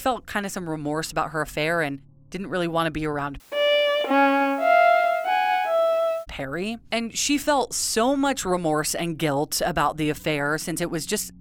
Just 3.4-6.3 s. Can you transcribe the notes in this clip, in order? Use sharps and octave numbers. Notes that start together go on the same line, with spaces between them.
D5
C#4
E5 F5
F#5 G#5
E5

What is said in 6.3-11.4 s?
Perry. And she felt so much remorse and guilt about the affair since it was just